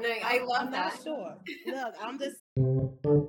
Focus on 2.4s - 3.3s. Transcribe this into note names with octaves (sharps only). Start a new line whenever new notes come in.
C3
D3